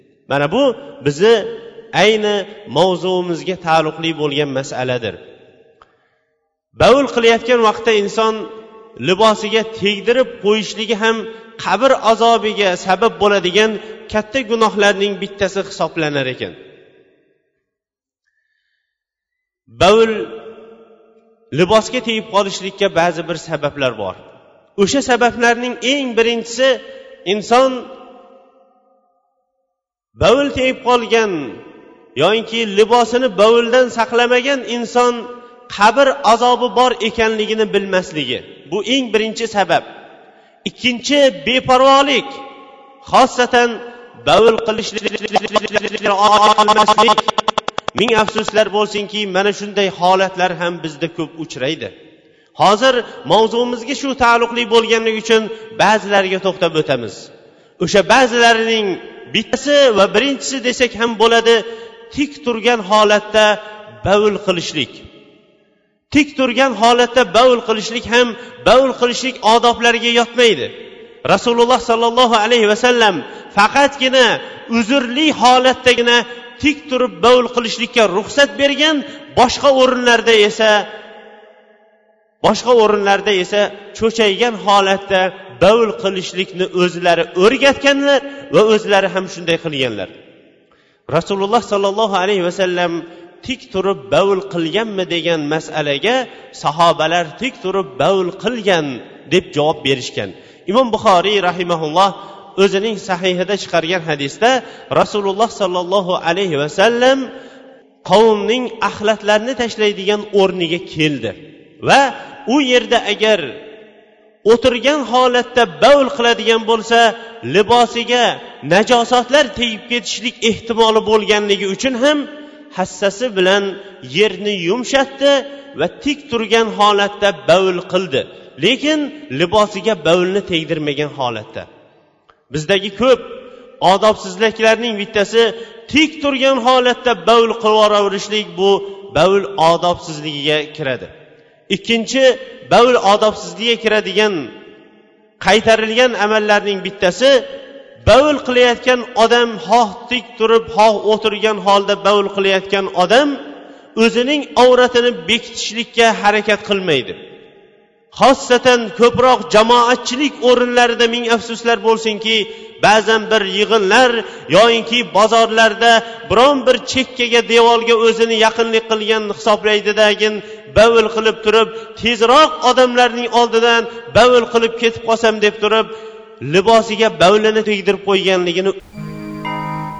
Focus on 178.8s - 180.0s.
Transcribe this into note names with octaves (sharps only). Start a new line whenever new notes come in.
D#3 G#3 D7
C4 D#4 B5 C7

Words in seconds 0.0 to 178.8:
Mana bu bizni ayni mavzuimizga taalluqli bo'lgan masaladir. Bavul qilayotgan vaqtda inson libosiga tegdirib qo'yishligi ham qabr azobiga sabab bo'ladigan katta gunohlarning bittasi hisoblanar ekan. Bavul libosga tegib qolishlikka ba'zi bir sabablar bor. O'sha sabablarning eng birinchisi inson bavul tegib qolgan yoinki libosini bovuldan saqlamagan inson qabr azobi bor ekanligini bilmasligi. Bu eng birinchi sabab. Ikkinchi beparvolik. Xosatan bavul qilishlik ming afsuslar bo'lsinki mana shunday holatlar ham bizda ko'p uchraydi. Hozir mavzumizga shu taalluqli bo'lganligi uchun ba'zilariga to'xtab o'tamiz. O'sha ba'zilarining bittasi va birinchisi desak ham bo'ladi tik turgan holatda bavul qilishlik. Tik turgan holatda bavul qilishlik ham bavul qilishlik odoblariga yotmaydi. Rasululloh sollallohu alayhi vasallam faqatgina uzrli holatdagina tik turib bovul qilishlikka ruxsat bergan boshqa o'rinlarda esa boshqa o'rinlarda esa cho'chaygan holatda bovul qilishlikni o'zlari o'rgatganlar va o'zlari ham shunday qilganlar. Rasululloh sollallohu alayhi vasallam tik turib bavul qilganmi degan masalaga sahobalar tik turib bavul qilgan deb javob berishgan. Imom buxoriy rahimaulloh o'zining sahihida chiqargan hadisda rasululloh sollallohu alayhi vasallam qavmning axlatlarini tashlaydigan o'rniga keldi va u yerda agar o'tirgan holatda bavl qiladigan bo'lsa libosiga najosatlar tegib ketishlik ehtimoli bo'lganligi uchun ham hassasi bilan yerni yumshatdi va tik turgan holatda bavl qildi. Lekin libosiga bavlni tegdirmagan holatda. Bizdagi ko'p odobsizliklarning bittasi tik turgan holatda bavl qilib bu bavl odobsizligiga kiradi. Ikkinchi bavl odobsizligiga kiradigan qaytarilgan amallarning bittasi bavl qilayotgan odam xoh tik turib xoh o'tirgan holda bavl qilayotgan odam o'zining avratini bekitishlikka harakat qilmaydi. Xossatan ko'proq jamoatchilik o'rinlarida ming afsuslar bo'lsinki ba'zan bir yig'inlar yoyinki bozorlarda biron bir chekkaga devorga o'zini yaqinlik qilgan hisoblaydidagin bavul qilib turib tezroq odamlarning oldidan bavul qilib ketib qolsam deb turib libosiga bavlini tegdirib qo'yganligini